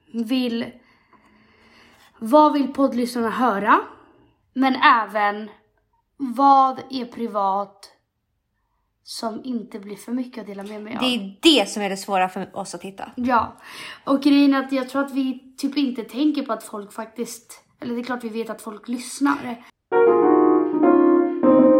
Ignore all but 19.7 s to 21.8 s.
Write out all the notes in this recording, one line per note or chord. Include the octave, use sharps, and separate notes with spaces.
F#4 A#4
F4 G#4
D#4 F#4
D#4
C#4 F4
C4 D#4
C4